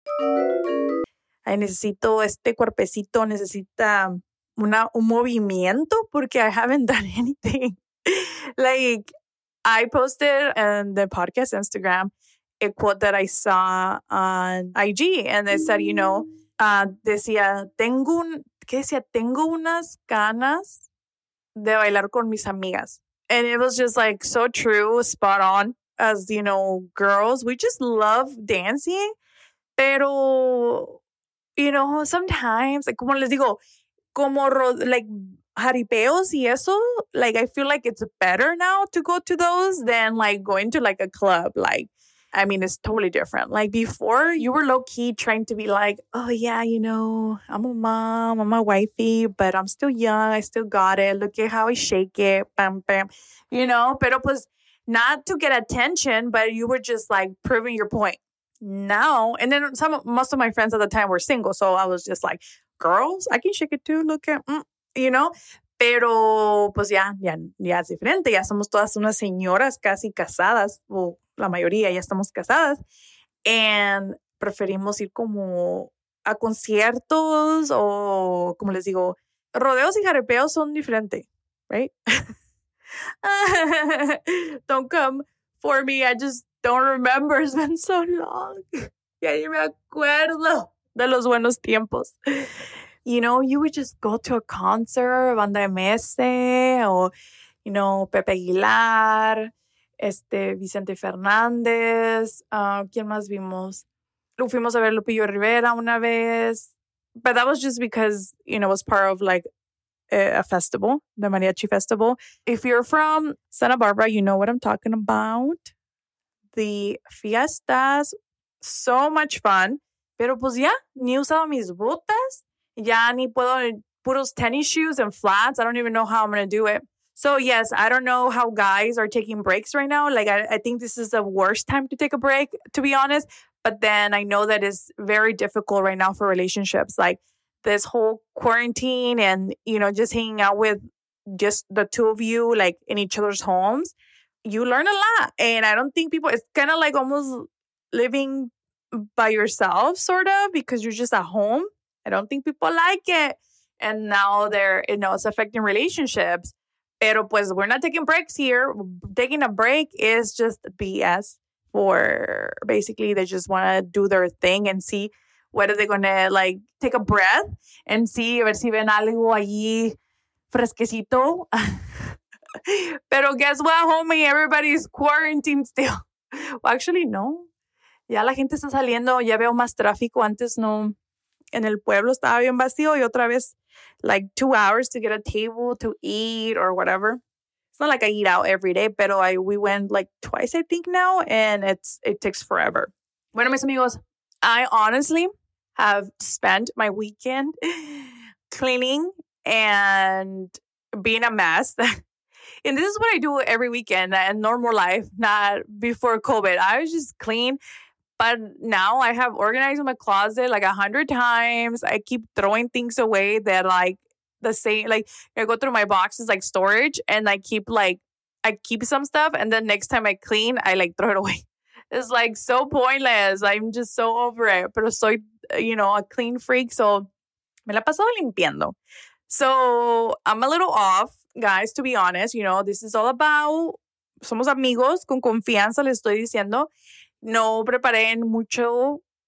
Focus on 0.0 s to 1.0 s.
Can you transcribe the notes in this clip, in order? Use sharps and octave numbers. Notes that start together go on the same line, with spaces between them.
D5 D#6 E6
C#4 A#4 D5 F#5 E6
F#4 B4 C5 E5
F4
C#4 G#4 A#4 D5 C#6
E4 B4 D#6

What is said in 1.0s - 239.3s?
Ay, necesito este cuerpecito, necesita una, un movimiento porque I haven't done anything. like, I posted on the podcast Instagram a quote that I saw on IG and they said, you know, uh, decía, tengo un, ¿qué decía? Tengo unas ganas de bailar con mis amigas. And it was just like so true, spot on. As you know, girls, we just love dancing. Pero, you know, sometimes, like, como les digo, como like jaripeos y eso, like, I feel like it's better now to go to those than like going to like a club. Like, I mean, it's totally different. Like before, you were low key trying to be like, oh, yeah, you know, I'm a mom, I'm a wifey, but I'm still young. I still got it. Look at how I shake it. Bam, bam. You know, pero pues not to get attention, but you were just like proving your point. Now, and then some, most of my friends at the time were single. So I was just like, girls, I can shake it too. Look at, mm, you know, pero pues ya, ya, ya es diferente. Ya somos todas unas señoras casi casadas. Well, la mayoría ya estamos casadas, and preferimos ir como a conciertos o, como les digo, rodeos y jarepeos son diferentes, right? don't come for me, I just don't remember, it's been so long. Ya ni me acuerdo de los buenos tiempos. You know, you would just go to a concert, Banda MS, or, you know, Pepe Aguilar, este, Vicente Fernández, uh, ¿quién más vimos? Lo fuimos a ver Lupillo Rivera una vez, but that was just because, you know, it was part of like a festival, the Mariachi Festival. If you're from Santa Barbara, you know what I'm talking about. The fiestas, so much fun. Pero pues ya, ni usado mis botas. Ya ni puedo, puros tennis shoes and flats. I don't even know how I'm going to do it. So yes, I don't know how guys are taking breaks right now. Like I, I think this is the worst time to take a break, to be honest. But then I know that it's very difficult right now for relationships. Like this whole quarantine and, you know, just hanging out with just the two of you, like in each other's homes, you learn a lot. And I don't think people, it's kind of like almost living by yourself, sort of, because you're just at home. I don't think people like it. And now they're, you know, it's affecting relationships. Pero pues we're not taking breaks here. Taking a break is just BS for basically they just want to do their thing and see what are they going to like take a breath and see a ver si ven algo allí fresquecito. Pero guess what, homie? Everybody's quarantined still. Well, actually, no. Ya la gente está saliendo, ya veo más tráfico. Antes no, en el pueblo estaba bien vacío y otra vez like two hours to get a table to eat or whatever. It's not like I eat out every day, but I we went like twice I think now, and it's it takes forever. Bueno, mis amigos, I honestly have spent my weekend cleaning and being a mess. and this is what I do every weekend uh, in normal life, not before COVID. I was just clean but now I have organized my closet like a hundred times. I keep throwing things away that like the same like I go through my boxes like storage and I keep like I keep some stuff and then next time I clean, I like throw it away. It's like so pointless. I'm just so over it. Pero soy, eh, you know, a clean freak, so me la paso limpiando. So I'm a little off, guys, to be honest. You know, this is all about somos amigos con confianza, le estoy diciendo. No preparé mucho